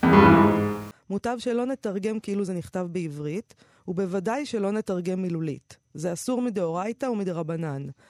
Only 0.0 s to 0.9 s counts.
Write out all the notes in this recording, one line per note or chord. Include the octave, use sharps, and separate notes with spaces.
E2
G2
E3
G#2